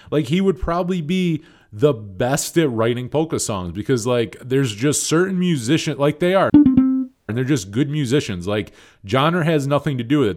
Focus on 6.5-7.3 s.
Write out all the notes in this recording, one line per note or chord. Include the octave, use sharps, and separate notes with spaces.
D4
C4
C4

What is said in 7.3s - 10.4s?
and they're just good musicians. Like genre has nothing to do with it.